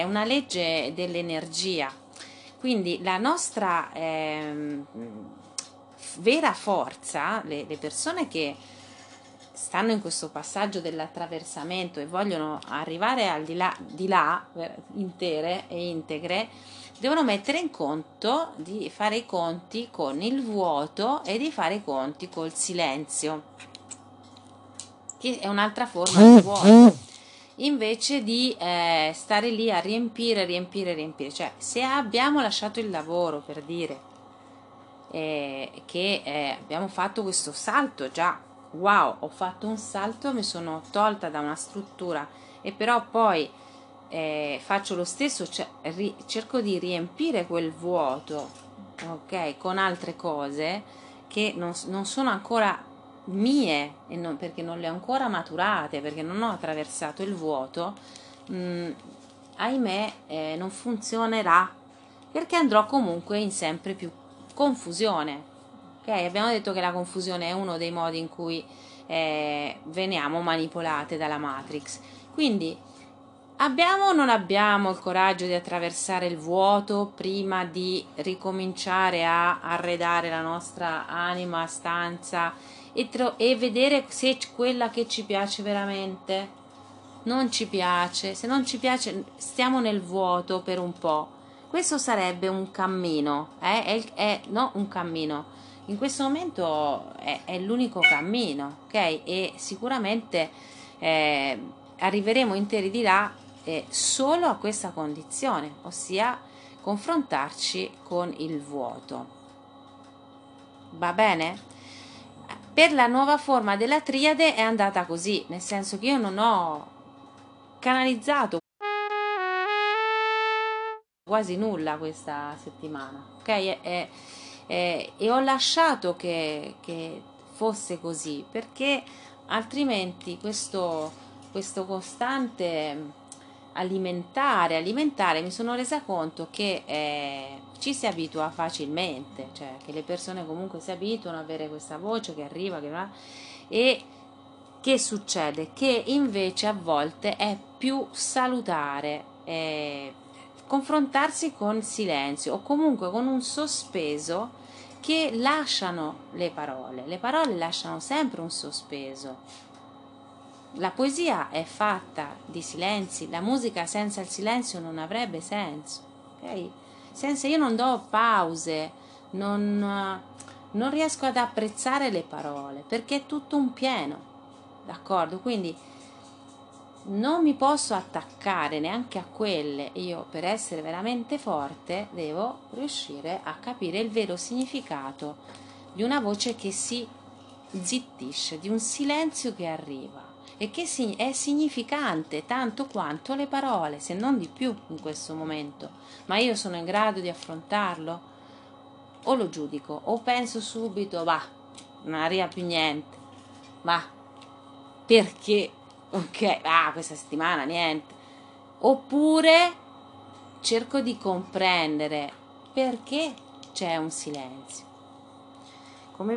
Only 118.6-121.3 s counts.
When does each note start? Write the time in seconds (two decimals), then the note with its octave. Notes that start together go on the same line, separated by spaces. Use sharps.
118.82 G#4
119.10 G#4
119.37 F#4
119.66 G#4
119.95 A4